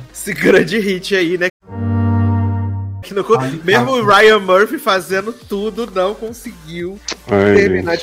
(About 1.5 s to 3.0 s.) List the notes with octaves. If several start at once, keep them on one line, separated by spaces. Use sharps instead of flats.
G2 A#3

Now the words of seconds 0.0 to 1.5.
Esse grande hit aí, né?